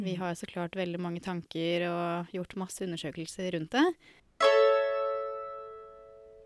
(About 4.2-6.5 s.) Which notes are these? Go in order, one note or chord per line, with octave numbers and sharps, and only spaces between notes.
A4 C#5 E5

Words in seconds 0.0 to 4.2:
Vi har så klart veldig mange tanker og gjort masse undersøkelser rundt det.